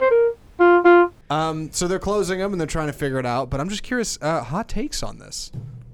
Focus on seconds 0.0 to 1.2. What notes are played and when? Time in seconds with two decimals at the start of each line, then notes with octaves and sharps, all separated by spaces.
0.01 C5
0.11 A#4
0.60 F4
0.85 F4